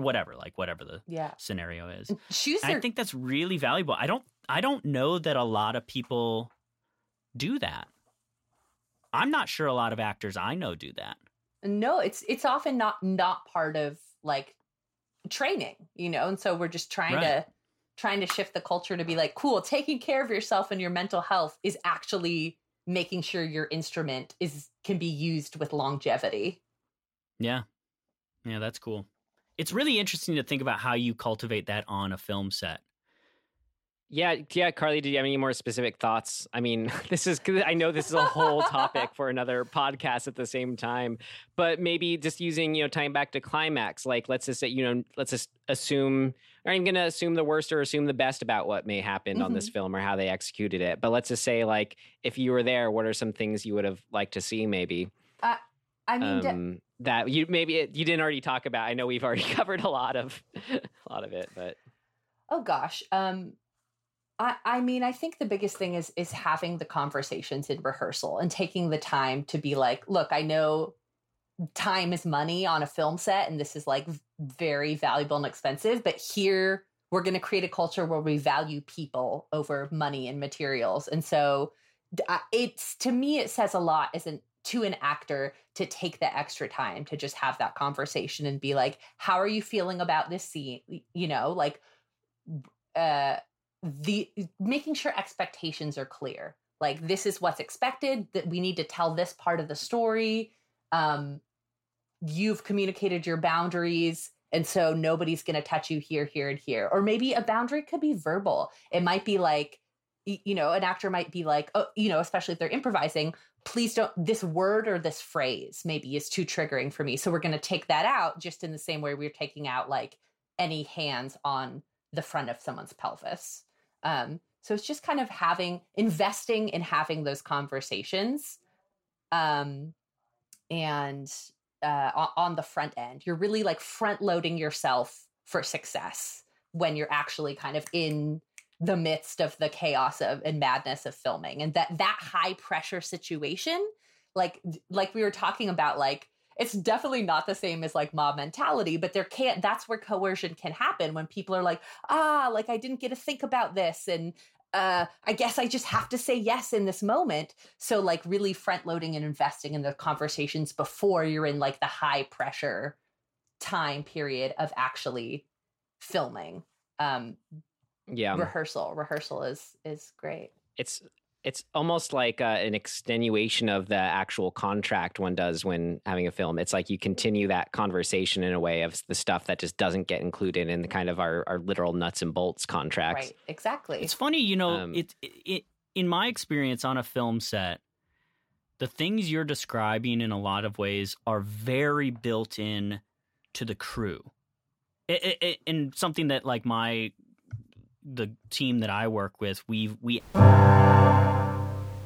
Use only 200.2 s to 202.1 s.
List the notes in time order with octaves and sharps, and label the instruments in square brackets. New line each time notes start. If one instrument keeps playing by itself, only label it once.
[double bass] G2 C3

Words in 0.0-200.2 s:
whatever, like whatever the Yeah. scenario is. Shoes I think that's really valuable. I don't I don't know that a lot of people do that. I'm not sure a lot of actors I know do that. no it's it's often not not part of like training you know and so we're just trying Right. to trying to shift the culture to be like cool taking care of yourself and your mental health is actually making sure your instrument is can be used with longevity Yeah. Yeah, that's cool. It's really interesting to think about how you cultivate that on a film set. Yeah, yeah, Carly, do you have any more specific thoughts? I mean, this is I know this is a whole topic for another podcast at the same time, but maybe just using, you know, tying back to climax, like let's just say, you know, let's just assume I'm going to assume the worst or assume the best about what may happen on this film or how they executed it. But let's just say like if you were there, what are some things you would have liked to see maybe? uh, i mean Um, that you maybe it, you didn't already talk about. I know we've already covered a lot of a lot of it, but Oh gosh. Um I I mean I think the biggest thing is is having the conversations in rehearsal and taking the time to be like, look, I know time is money on a film set and this is like very valuable and expensive, but here we're going to create a culture where we value people over money and materials. And so it's to me it says a lot as an to an actor to take the extra time to just have that conversation and be like, how are you feeling about this scene? You know, like uh the making sure expectations are clear. Like this is what's expected that we need to tell this part of the story. Um you've communicated your boundaries and so nobody's going to touch you here here and here. Or maybe a boundary could be verbal. It might be like you know an actor might be like oh you know especially if they're improvising please don't this word or this phrase maybe is too triggering for me. So we're going to take that out just in the same way we're taking out like any hands on the front of someone's pelvis um, so it's just kind of having investing in having those conversations um, and uh, on, on the front end. You're really like front loading yourself for success when you're actually kind of in the midst of the chaos of and madness of filming. And that that high pressure situation like like we were talking about like it's definitely not the same as like mob mentality but there can't that's where coercion can happen when people are like ah like i didn't get to think about this and uh i guess i just have to say yes in this moment. So like really front loading and investing in the conversations before you're in like the high pressure time period of actually filming. Um yeah. rehearsal rehearsal is is great. It's it's almost like uh, an extenuation of the actual contract one does when having a film. It's like you continue that conversation in a way of the stuff that just doesn't get included in the kind of our, our literal nuts and bolts contracts. right exactly It's funny, you know, Um, it, it in my experience on a film set, the things you're describing in a lot of ways are very built in to the crew. It, it, it- and something that like my the team that I work with, we we